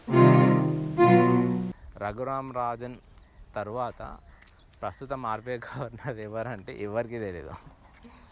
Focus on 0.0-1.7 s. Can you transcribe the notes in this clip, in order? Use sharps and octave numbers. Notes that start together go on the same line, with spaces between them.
C3 D#3 G3 F4
B2 F#3 F4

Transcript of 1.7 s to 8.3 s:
రఘురామ్ రాజన్ తర్వాత ప్రస్తుతం ఆర్బీఐ గవర్నర్ ఎవరంటే ఎవరికి తెలియదు